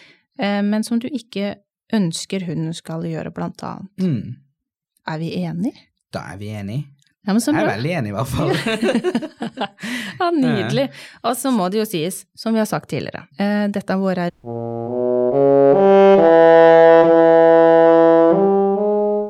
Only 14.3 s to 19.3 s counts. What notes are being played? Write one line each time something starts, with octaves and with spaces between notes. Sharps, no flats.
A#2
B2
C#3
G3
E3
E3
G3
G#3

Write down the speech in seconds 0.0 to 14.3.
men som du ikke ønsker hunden skal gjøre, blant annet. Mm. Er vi enige? Da er vi enige. Ja, men så Jeg er veldig enig, i hvert fall. ja, nydelig. Og så må det jo sies, som vi har sagt tidligere, eh, dette er våre